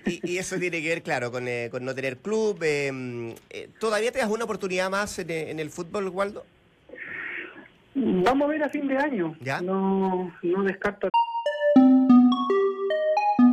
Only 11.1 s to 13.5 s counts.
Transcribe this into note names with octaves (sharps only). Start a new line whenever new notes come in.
A#5
D5
C4
B3
C#6
G4
D#5
G#5
B3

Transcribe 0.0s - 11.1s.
Y, y eso tiene que ver, claro, con, eh, con no tener club. em, eh, ¿Todavía te das una oportunidad más en, eh, en el fútbol, Waldo? Vamos a ver a fin de año. ¿Ya? No, no descarto